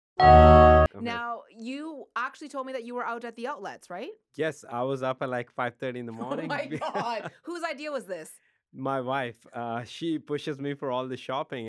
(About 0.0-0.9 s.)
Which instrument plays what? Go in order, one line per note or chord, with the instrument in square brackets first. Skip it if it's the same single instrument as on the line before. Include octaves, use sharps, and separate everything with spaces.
[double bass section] D#2 [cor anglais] F#4 [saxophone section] A4 C#5 D#5 [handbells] F#5